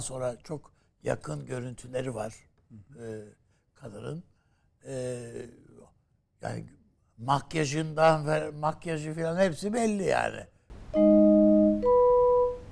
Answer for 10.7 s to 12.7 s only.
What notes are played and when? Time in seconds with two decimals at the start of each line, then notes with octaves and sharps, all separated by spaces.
10.94 G#3 D#4 D#5
11.83 B4 B5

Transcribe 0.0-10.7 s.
sonra çok yakın görüntüleri var e, kadının. E, yani makyajından ve makyajı falan hepsi belli yani.